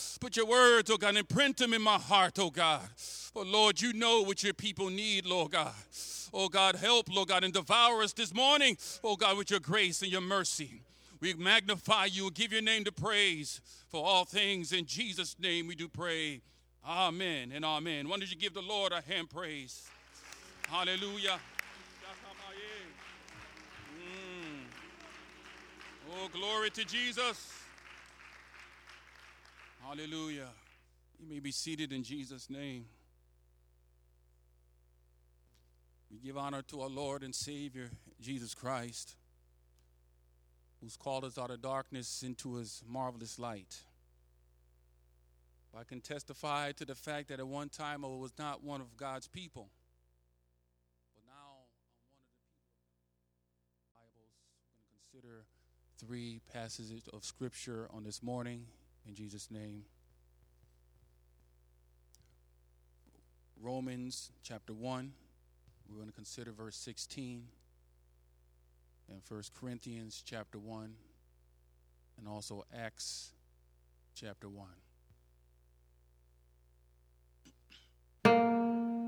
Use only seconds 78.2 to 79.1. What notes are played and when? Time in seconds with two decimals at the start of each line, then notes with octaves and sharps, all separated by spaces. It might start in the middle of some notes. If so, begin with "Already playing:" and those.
78.25 A#3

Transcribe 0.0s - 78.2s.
Put your words, oh God, and print them in my heart, oh God. For Lord, you know what your people need, Lord God. Oh God, help, Lord God, and devour us this morning, oh God, with your grace and your mercy. We magnify you and give your name to praise for all things. In Jesus' name we do pray. Amen and amen. Why don't you give the Lord a hand praise? Hallelujah. Mm. Oh, glory to Jesus. Hallelujah. You may be seated in Jesus' name. We give honor to our Lord and Savior, Jesus Christ who's called us out of darkness into his marvelous light. I can testify to the fact that at one time I was not one of God's people. But now I'm one of the people of Bibles. I'm going to consider three passages of scripture on this morning in Jesus' name. Romans chapter 1. We're going to consider verse 16 in First Corinthians chapter 1 and also Acts chapter 1.